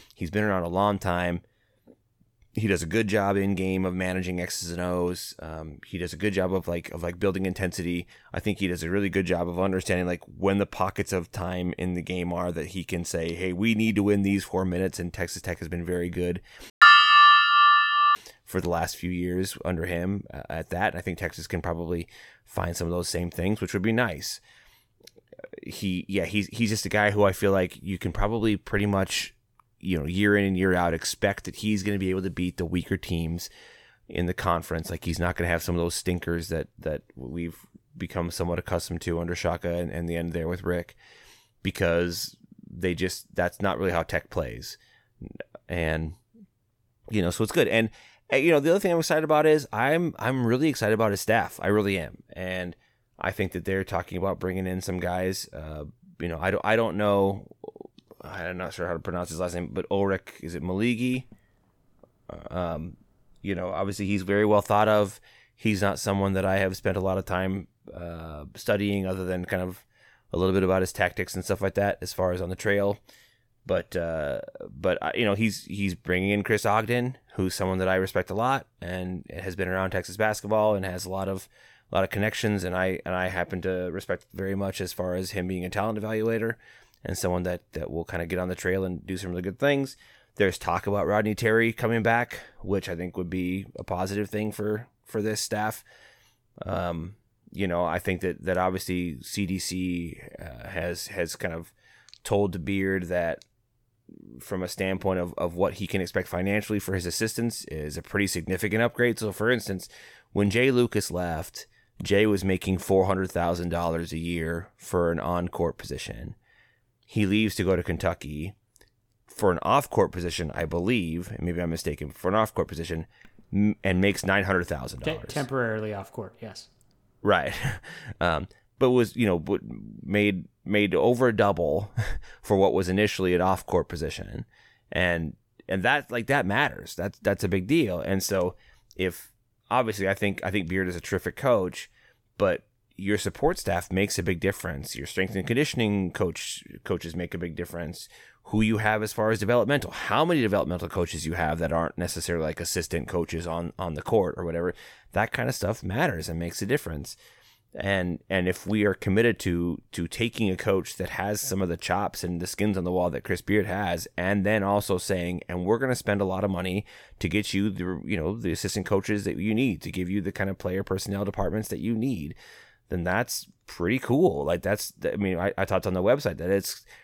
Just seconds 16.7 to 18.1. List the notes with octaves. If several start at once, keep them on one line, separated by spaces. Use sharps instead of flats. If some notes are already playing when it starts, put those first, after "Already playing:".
D6 D#6 F6 A6